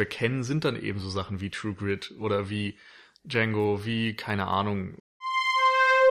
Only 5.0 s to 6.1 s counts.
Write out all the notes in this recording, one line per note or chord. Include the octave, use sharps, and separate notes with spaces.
C6
C5